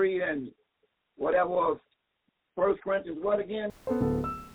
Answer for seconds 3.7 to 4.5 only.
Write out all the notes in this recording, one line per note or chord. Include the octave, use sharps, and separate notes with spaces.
B3 A4 C5
D1 B3 A4
E6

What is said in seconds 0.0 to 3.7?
read and whatever was First Corinthians what again